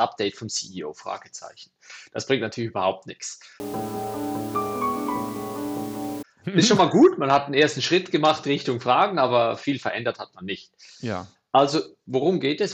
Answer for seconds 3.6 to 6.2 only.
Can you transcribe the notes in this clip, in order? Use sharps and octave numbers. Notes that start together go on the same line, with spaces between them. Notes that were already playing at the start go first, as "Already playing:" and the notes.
Already playing: A2 G#3 D4
A2
G#3
D4
A2
G#3 D6
B3
C#6
D4
B5
A2
G#3
D4
A2
D4